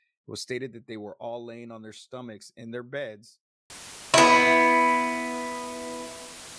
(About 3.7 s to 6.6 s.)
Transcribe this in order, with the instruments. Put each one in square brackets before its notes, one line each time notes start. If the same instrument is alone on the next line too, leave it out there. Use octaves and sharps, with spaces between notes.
[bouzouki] B3 E4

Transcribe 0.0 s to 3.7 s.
It was stated that they were all laying on their stomachs in their beds,